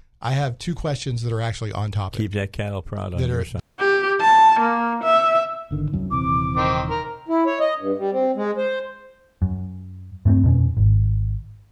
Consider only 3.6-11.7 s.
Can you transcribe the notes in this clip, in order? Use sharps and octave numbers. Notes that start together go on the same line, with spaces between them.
G4
A5
A#3
E5
G1 D3 D#3
C2 F#2
D#1 C3 E3 D6
D#3 C4
A#4
E4
C#5
D#5
G2
G3
C4
G#3
C5
F#2
G2 A3 B3 C4
F2 B2 C#4
G#1